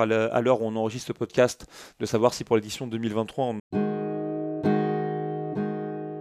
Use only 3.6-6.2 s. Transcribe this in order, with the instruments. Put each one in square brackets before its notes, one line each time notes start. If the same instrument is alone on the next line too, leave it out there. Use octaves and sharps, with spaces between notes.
[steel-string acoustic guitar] D#3 G#3 D#4 F#4
D#3 G#3 D#4 F#4
D#3 G#3 D#4 F#4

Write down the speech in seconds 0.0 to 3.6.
à l'heure où on enregistre le podcast de savoir si pour l'édition 2023, on